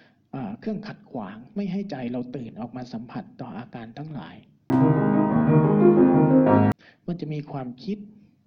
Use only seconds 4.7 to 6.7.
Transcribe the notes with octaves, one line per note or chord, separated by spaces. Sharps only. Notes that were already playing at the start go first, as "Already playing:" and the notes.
Already playing: C2
D#3
G#3
D#4
D#2
D#3
G#3
F4
F2
D#3
C4
G#2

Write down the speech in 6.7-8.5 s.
มันจะมีความคิด